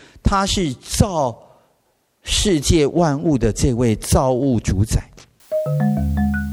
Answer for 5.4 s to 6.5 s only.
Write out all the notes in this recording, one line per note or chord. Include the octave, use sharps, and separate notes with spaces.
D#5
D3
G#3
D#2
G#3
F#6